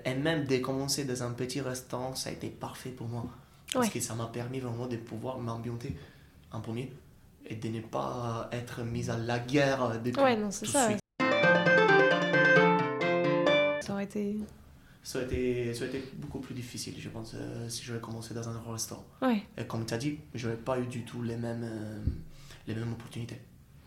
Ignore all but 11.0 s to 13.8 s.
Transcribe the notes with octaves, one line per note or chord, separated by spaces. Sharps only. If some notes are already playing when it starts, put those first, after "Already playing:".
A2 C4
D5
F3 C5
D5
F3 C5
A4
D3 G4
C5
F3 D5
D5
D3 C5
C5
F3 A4
C3
F3 C5
D3
G2 D5